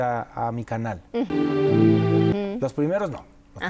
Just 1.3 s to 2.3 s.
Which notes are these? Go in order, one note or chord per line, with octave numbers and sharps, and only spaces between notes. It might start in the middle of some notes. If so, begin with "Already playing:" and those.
Already playing: E2 D3 G4
A2 E3